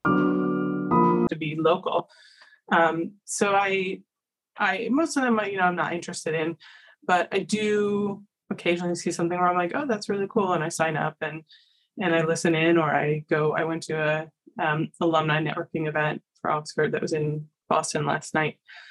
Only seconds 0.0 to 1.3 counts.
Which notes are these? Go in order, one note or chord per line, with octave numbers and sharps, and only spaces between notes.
D3 F#3 B3 D6 F6
D3 F3 A#3 B5 D#6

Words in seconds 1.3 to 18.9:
to be local. Um, so I, I most of them, you know, I'm not interested in, but I do occasionally see something where I'm like, oh, that's really cool, and I sign up and and I listen in, or I go. I went to a um, alumni networking event for Oxford that was in Boston last night,